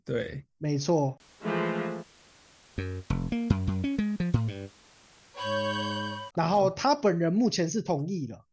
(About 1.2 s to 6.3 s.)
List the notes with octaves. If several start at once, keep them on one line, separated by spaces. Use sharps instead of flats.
E3 F3 G#3 A3
F#2
F1
A#3
F#2
F#2
C#4
G#3
F3
A2
G2
G#2 C#5 B5 G6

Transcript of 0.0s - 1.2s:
对，没错。